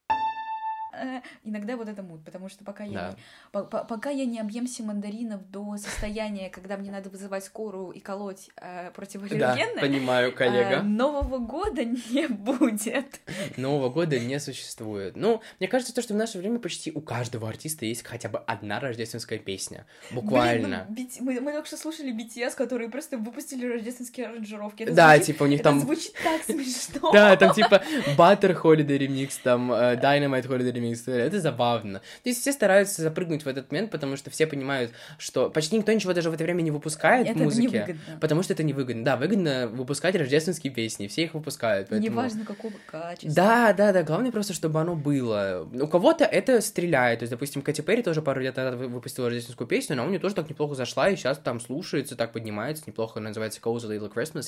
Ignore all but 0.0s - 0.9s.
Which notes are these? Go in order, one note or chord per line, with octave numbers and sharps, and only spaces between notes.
A5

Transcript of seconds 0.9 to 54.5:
А, иногда вот это мут, потому что пока я, не, по -по пока я не объемся мандаринов до состояния, когда мне надо вызывать скорую и колоть а, противоаллергенные, да, понимаю, коллега. А, Нового года не будет. Нового года не существует. Ну, мне кажется, то, что в наше время почти у каждого артиста есть хотя бы одна рождественская песня. Буквально. Блин, мы, мы, мы только что слушали BTS, которые просто выпустили рождественские аранжировки. Это да, звучит, типа у них это там... звучит так смешно. Да, там типа Butter Holiday Remix, там uh, Dynamite Holiday Remix. Это забавно. То есть все стараются запрыгнуть в этот момент, потому что все понимают, что почти никто ничего даже в это время не выпускает это музыки. Потому что это невыгодно. Да, выгодно выпускать рождественские песни, все их выпускают. Поэтому... Неважно, какого качества. Да, да, да. Главное просто, чтобы оно было. У кого-то это стреляет. То есть, допустим, Кэти Перри тоже пару лет назад выпустила рождественскую песню, но у нее тоже так неплохо зашла, и сейчас там слушается, так поднимается, неплохо называется Cozy Little Christmas,